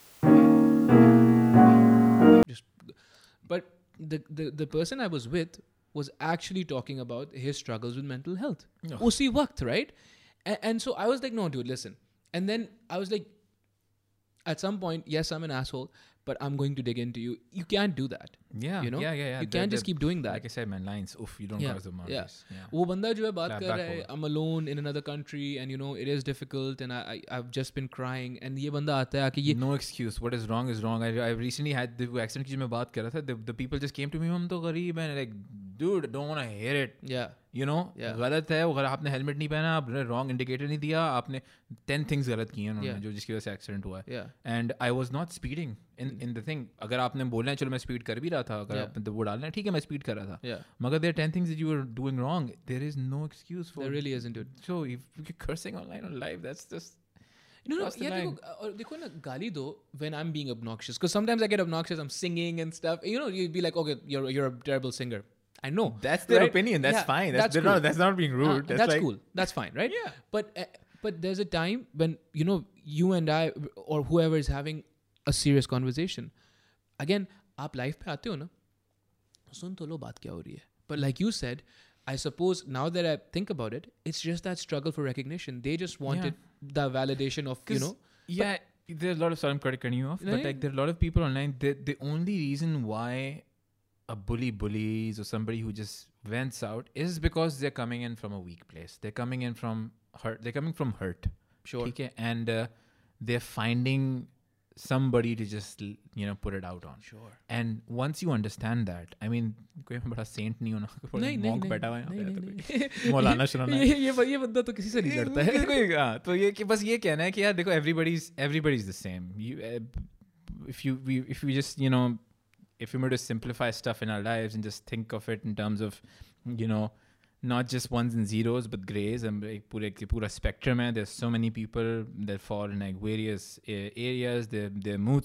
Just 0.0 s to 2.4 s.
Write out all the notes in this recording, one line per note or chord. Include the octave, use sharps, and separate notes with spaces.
D#3 A#3 C#4
B2 A#3 E4 G#4
A#2 G#3 C#4 F#4
F#3 A#3 D#4 A#4